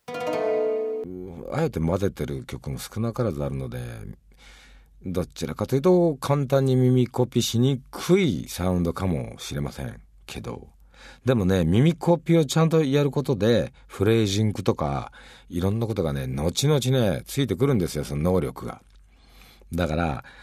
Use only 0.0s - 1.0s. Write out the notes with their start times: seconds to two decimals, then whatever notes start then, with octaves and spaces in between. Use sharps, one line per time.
0.08 B3
0.14 F4
0.20 B3
0.27 D#4
0.33 A3